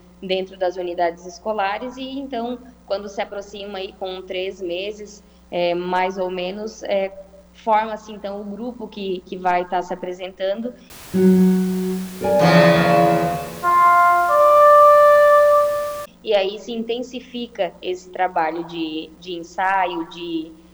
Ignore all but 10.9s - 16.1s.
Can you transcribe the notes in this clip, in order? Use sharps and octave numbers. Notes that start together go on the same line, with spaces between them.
F#3 F#4
A#4 D5 G#5
E2 C#3 F3
D#2
F4
D5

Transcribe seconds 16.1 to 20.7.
e aí se intensifica esse trabalho de, de ensaio, de